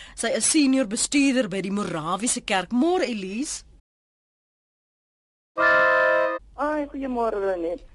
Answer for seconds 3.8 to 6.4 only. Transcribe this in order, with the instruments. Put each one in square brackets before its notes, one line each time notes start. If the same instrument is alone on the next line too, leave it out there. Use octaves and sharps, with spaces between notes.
[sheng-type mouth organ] E4 C5 D#5 [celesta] D6 F6 A6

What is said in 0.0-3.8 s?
Sy is senior bestuurder by die Morawiese Kerk. Môre Elise.